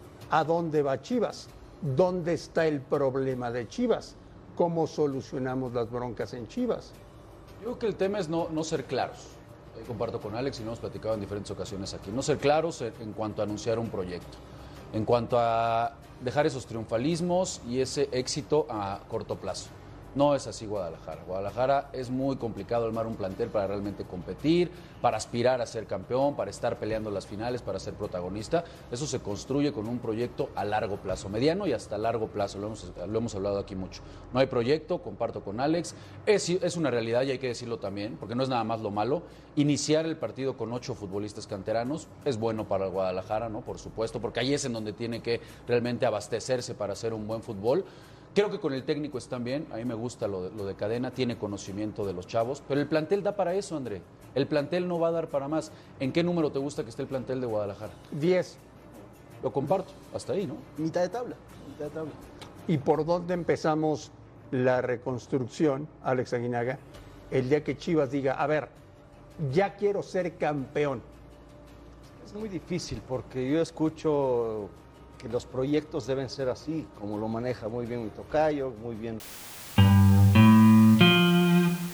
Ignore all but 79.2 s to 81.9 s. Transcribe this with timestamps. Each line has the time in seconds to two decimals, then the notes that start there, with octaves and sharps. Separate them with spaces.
79.78 G2
80.35 A2
81.01 F3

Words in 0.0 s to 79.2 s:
a dónde va Chivas, dónde está el problema de Chivas, cómo solucionamos las broncas en Chivas. Yo creo que el tema es no, no ser claros. Comparto con Alex y lo hemos platicado en diferentes ocasiones aquí. No ser claros en cuanto a anunciar un proyecto, en cuanto a dejar esos triunfalismos y ese éxito a corto plazo. No es así Guadalajara. Guadalajara es muy complicado armar un plantel para realmente competir, para aspirar a ser campeón, para estar peleando las finales, para ser protagonista. Eso se construye con un proyecto a largo plazo, mediano y hasta largo plazo. Lo hemos, lo hemos hablado aquí mucho. No hay proyecto, comparto con Alex. Es, es una realidad y hay que decirlo también, porque no es nada más lo malo. Iniciar el partido con ocho futbolistas canteranos es bueno para el Guadalajara, ¿no? Por supuesto, porque ahí es en donde tiene que realmente abastecerse para hacer un buen fútbol. Creo que con el técnico están bien, a mí me gusta lo de, lo de, cadena, tiene conocimiento de los chavos, pero el plantel da para eso, André. El plantel no va a dar para más. ¿En qué número te gusta que esté el plantel de Guadalajara? 10. Lo comparto, hasta ahí, ¿no? Mitad de tabla, mitad de tabla. ¿Y por dónde empezamos la reconstrucción, Alex Aguinaga? El día que Chivas diga, a ver, ya quiero ser campeón. Es muy difícil porque yo escucho que los proyectos deben ser así, como lo maneja muy bien mi tocayo, muy bien